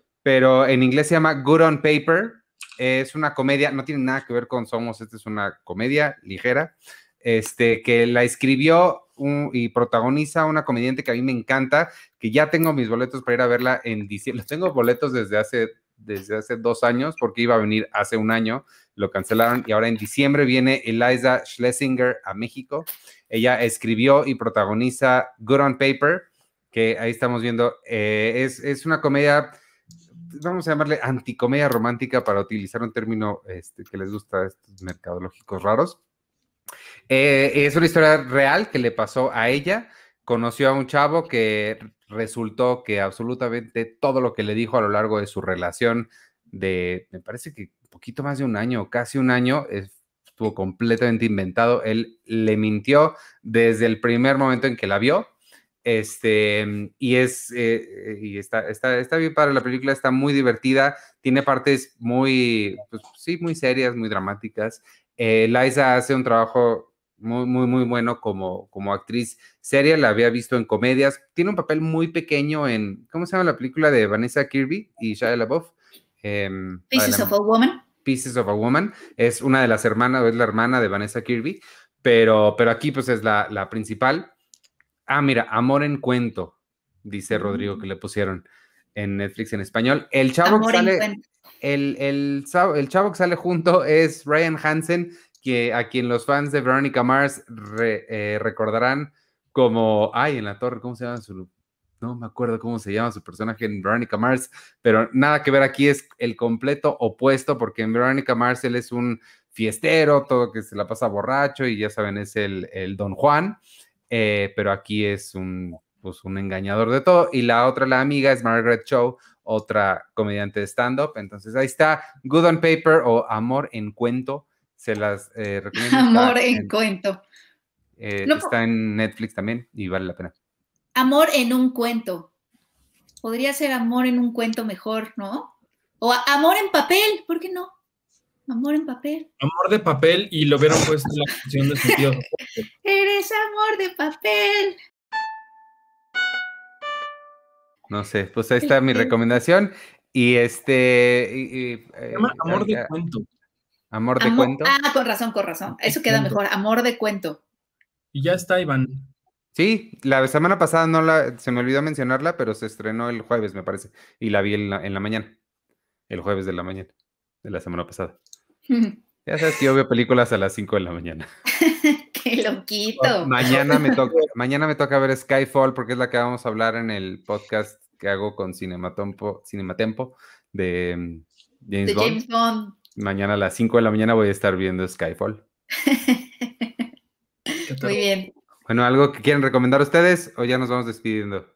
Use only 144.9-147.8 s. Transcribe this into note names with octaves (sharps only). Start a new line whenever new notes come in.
A5
F#5
D5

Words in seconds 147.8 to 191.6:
No sé, pues ahí está mi recomendación. Y este. Eh, amor de cuento. Amor de cuento. Ah, con razón, con razón. Eso queda mejor. Amor de cuento. Y ya está, Iván. Sí, la semana pasada no la, se me olvidó mencionarla, pero se estrenó el jueves, me parece, y la vi en la, en la mañana, el jueves de la mañana, de la semana pasada. ya sabes que yo veo películas a las 5 de la mañana. ¡Qué loquito! Mañana me, toca, mañana me toca ver Skyfall, porque es la que vamos a hablar en el podcast que hago con Cinematempo, Cinematempo de, mm, James, James Bond. Mañana a las 5 de la mañana voy a estar viendo Skyfall. Muy bien. Bueno, ¿algo que quieren recomendar ustedes o ya nos vamos despidiendo?